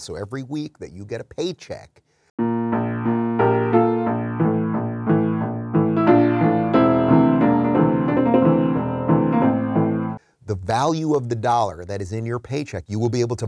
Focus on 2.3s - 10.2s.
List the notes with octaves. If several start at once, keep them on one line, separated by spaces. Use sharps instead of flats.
A#2
A#1
A#2
A#1 G4 A#4
A#2 F4 A4
A#1
A2 E3
A#1
A2 E3
A#1
A2 E3
E4
A#1 D4 F4
A2 E3
E1 C4 E4
D2 C3 E3
E1 A#3 D4
D4
D2 C3 E3 C4
E1 D4
C4
A#3
C4
D2 C3 E3
E1
D2 C3 E3
A#3
A1 C4
A2 E3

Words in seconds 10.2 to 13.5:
the value of the dollar that is in your paycheck, you will be able to